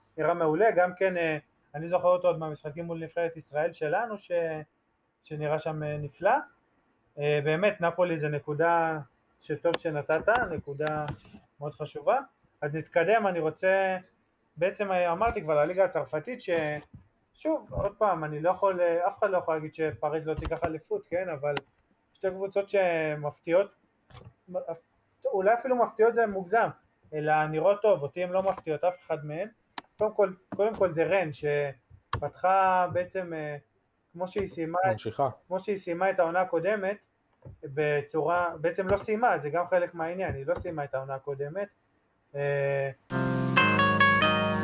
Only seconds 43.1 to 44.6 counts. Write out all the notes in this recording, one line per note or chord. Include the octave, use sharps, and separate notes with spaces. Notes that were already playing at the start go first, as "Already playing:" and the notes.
Already playing: C2 C3 F3
G#2 D#3 F#3 C5
C#5
C#5
G#2 D#3 F#3 D#5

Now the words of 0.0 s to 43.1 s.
נראה מעולה, גם כן אני זוכר אותו עוד מהמשחקים מול נבחרת ישראל שלנו, ש... שנראה שם נפלא, אה, באמת נפולי זה נקודה שטוב שנתת, נקודה מאוד חשובה. אז נתקדם, אני רוצה, בעצם אמרתי כבר לליגה הצרפתית ששוב, עוד פעם, אני לא יכול, אף אחד לא יכול להגיד שפריז לא תיקח אליפות, כן, אבל שתי קבוצות שמפתיעות, אולי אפילו מפתיעות זה מוגזם, אלא נראות טוב, אותי הן לא מפתיעות אף אחד מהן. קודם כל, קודם כל זה רן שפתחה בעצם אה, כמו שהיא סיימה, כמו שהיא סיימה את העונה הקודמת, בצורה, בעצם לא סיימה, זה גם חלק מהעניין, היא לא סיימה את העונה הקודמת, אה,